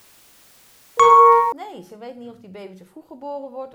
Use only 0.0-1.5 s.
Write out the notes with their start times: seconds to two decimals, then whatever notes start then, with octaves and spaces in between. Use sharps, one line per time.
1.00 A#4 C#6